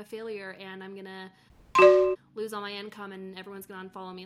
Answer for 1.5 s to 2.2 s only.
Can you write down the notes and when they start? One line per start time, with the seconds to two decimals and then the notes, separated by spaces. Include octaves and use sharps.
1.75 C6
1.79 F#4
1.82 D5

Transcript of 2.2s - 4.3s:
lose all my income and everyone's gonna unfollow me.